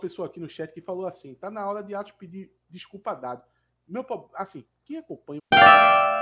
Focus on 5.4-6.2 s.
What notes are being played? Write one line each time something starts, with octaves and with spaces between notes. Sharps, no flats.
D5 E5 F5 G5